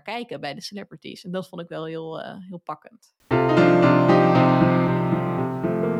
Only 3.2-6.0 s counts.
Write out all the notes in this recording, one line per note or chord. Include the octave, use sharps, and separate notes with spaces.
C3 F4 A4
D#4
F3 D4 F4
C3 D4 F4
F3 D#4 G4
C3 C4 D#4
F3
C3
F3
C3
F3 A3
A#3